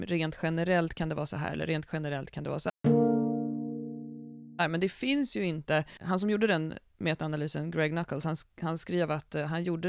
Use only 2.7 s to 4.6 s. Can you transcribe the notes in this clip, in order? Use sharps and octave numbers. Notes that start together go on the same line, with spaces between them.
D3 A#3